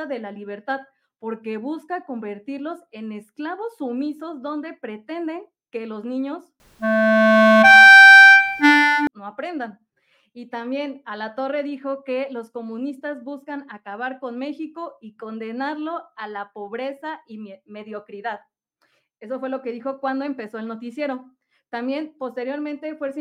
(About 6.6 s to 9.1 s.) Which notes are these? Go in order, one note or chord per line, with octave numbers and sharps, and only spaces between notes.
A3
G5
D4